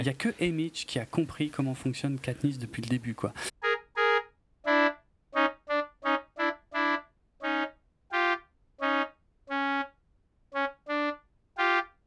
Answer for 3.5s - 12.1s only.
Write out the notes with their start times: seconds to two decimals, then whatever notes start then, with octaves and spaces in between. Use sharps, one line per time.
3.63 G#4 A#4
3.96 G#4 A#4
4.66 D4 E4
5.35 C#4 D#4
5.69 D4
6.04 C#4 D#4
6.38 D4 E4
6.74 D4 E4
7.42 C#4 D#4
8.12 F4 G4
8.81 C#4 D#4
9.50 C#4
10.54 C#4
10.88 D4
11.58 F4 G4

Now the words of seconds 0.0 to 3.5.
Il y a que Mitch qui a compris comment fonctionne Katniss depuis le début, quoi.